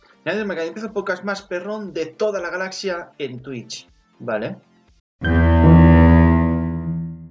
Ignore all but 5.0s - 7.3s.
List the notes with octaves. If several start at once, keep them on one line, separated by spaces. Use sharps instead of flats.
E2 G6
D#3 E3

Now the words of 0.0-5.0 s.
Nadie me empieza el podcast más perrón de toda la galaxia en Twitch. ¿Vale?